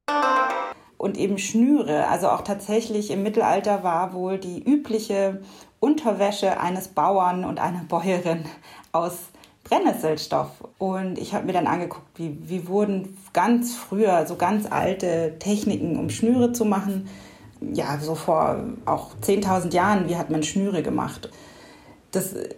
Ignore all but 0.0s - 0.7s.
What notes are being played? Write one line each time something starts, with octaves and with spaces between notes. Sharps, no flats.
D4
C4
A#3
G3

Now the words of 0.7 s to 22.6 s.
und eben Schnüre. Also auch tatsächlich im Mittelalter war wohl die übliche Unterwäsche eines Bauern und einer Bäuerin aus Brennnesselstoff. Und ich habe mir dann angeguckt, wie, wie wurden ganz früher so ganz alte Techniken, um Schnüre zu machen. Ja, so vor auch 10.000 Jahren, wie hat man Schnüre gemacht? Das